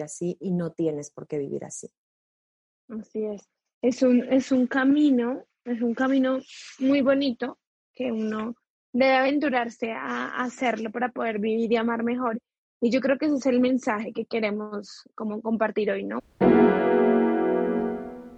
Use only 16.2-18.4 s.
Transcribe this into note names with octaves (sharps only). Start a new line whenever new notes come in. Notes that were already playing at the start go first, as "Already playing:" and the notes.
F#3 A#3 B3 E4 G#4